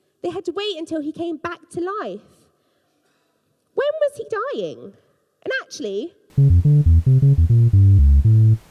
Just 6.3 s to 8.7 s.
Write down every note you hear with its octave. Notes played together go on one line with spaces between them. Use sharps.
C#3
F2
D3
E2
C3
C#3
E2
A#2
G2
C#2
A2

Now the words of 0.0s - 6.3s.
They had to wait until he came back to life. When was he dying? And actually,